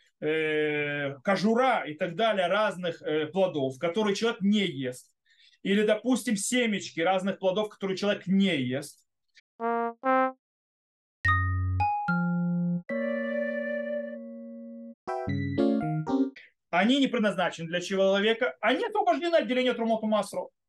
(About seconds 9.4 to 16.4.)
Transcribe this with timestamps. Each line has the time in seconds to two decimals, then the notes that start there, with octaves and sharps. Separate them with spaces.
9.61 A#3
10.05 C4
11.25 F#2 D#6 A#6
11.80 G#5
12.08 F3 F6
12.89 A#3 C#5 D5 B6
15.08 F#4 B4 E5 G5
15.27 G2 C#3 B6
15.58 A3 C#4 F4 C#5 D5 F5
15.81 D#3 F5
16.07 C4 C#4 G4 A#4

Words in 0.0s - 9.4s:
э, кожура и так далее разных э, плодов, которые человек не ест, или, допустим, семечки разных плодов, которые человек не ест,